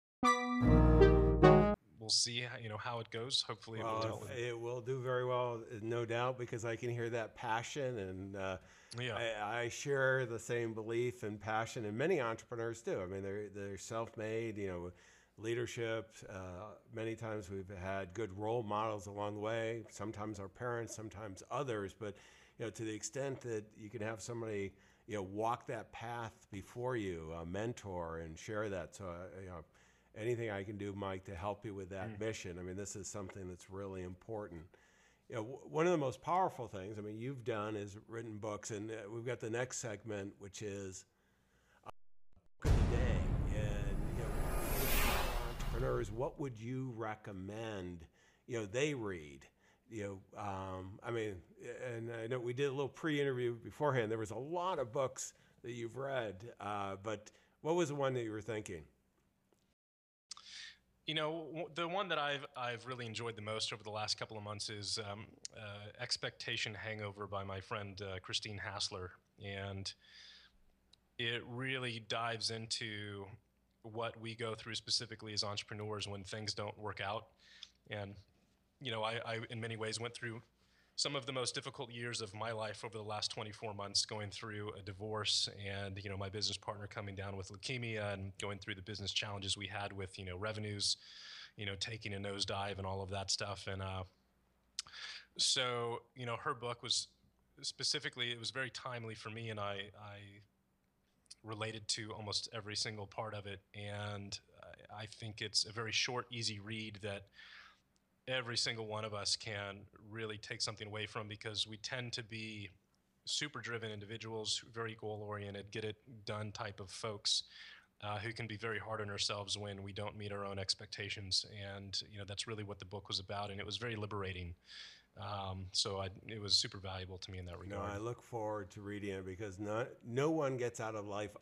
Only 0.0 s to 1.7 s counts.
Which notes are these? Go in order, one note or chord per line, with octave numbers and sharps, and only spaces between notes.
B3 D6 B6
A#1 D#3
G4
D#3 G#3 F#4 C#5